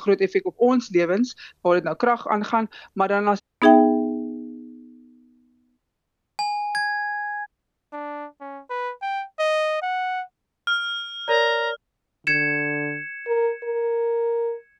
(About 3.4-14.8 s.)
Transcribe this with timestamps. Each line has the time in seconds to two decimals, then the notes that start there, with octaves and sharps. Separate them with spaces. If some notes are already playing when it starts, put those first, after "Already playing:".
3.62 B3 D#4 G#4 E5 G5
6.39 G#5
6.75 G#6
7.93 D4
8.41 C#4
8.70 B4
9.02 G5
9.39 D#5
9.82 F#5
10.67 F6
11.28 A#4 C#5 D5 A#5
12.27 D3 G#6 C#7 E7
13.27 A#4
13.64 A#4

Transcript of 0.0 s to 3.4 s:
groot effek op ons lewens waar dit nou krag aangaan maar dan is